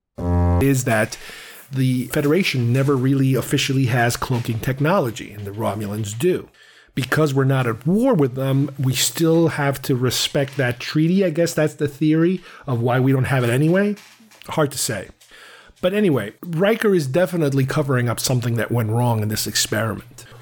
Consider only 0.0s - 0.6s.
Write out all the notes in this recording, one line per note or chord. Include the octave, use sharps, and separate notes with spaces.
F2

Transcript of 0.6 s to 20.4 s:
is that the Federation never really officially has cloaking technology, and the Romulans do because we're not at war with them, we still have to respect that treaty. I guess that's the theory of why we don't have it anyway. Hard to say. But anyway, Riker is definitely covering up something that went wrong in this experiment.